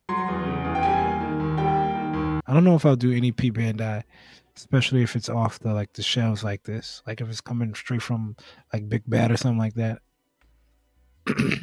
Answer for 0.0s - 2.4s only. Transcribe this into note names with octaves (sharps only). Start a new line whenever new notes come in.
F#3 C6
E2
C#3
E2
G5
G3 G#5
A#3
D#3
D#2
G3 G5
A#3
D#3
D#2